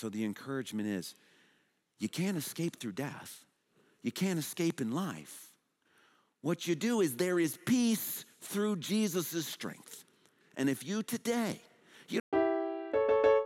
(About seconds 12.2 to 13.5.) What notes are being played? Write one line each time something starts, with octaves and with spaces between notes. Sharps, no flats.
E4 G4
A4 C#5
A4 C#5
A4 C#5